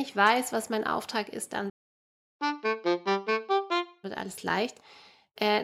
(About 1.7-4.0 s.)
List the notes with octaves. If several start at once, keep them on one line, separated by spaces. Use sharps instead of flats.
D4
A3
F3
G3
A3
G4
F4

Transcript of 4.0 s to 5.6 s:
wird alles leicht. Äh,